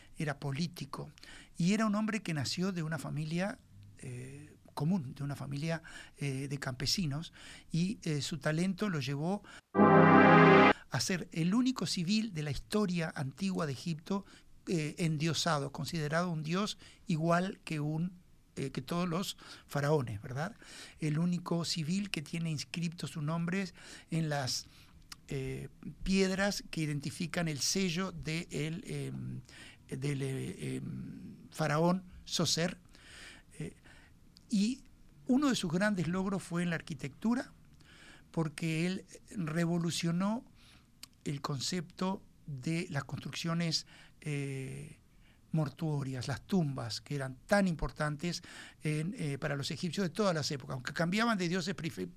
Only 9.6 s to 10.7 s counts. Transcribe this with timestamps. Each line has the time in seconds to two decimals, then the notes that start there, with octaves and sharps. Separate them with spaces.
9.74 G2 E3 G#3 C4 G4
10.13 G#4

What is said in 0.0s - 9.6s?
era político y era un hombre que nació de una familia eh, común, de una familia eh, de campesinos, y eh, su talento lo llevó